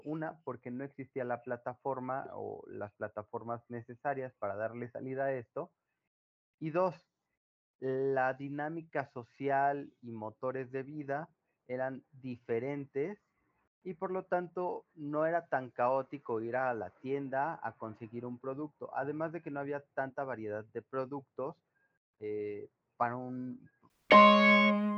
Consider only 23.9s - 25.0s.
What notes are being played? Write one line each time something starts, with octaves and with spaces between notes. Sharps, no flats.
G#3 C#5 D#5 C6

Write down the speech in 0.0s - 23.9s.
Una, porque no existía la plataforma o las plataformas necesarias para darle salida a esto. Y dos, la dinámica social y motores de vida eran diferentes y por lo tanto no era tan caótico ir a la tienda a conseguir un producto, además de que no había tanta variedad de productos eh, para un,